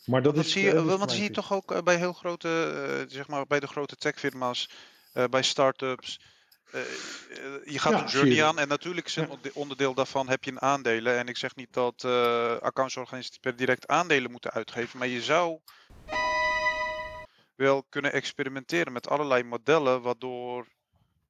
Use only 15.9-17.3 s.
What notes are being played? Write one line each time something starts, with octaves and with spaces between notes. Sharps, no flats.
D#5 B5